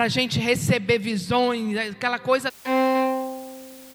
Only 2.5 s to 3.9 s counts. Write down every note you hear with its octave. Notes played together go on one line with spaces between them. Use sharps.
C4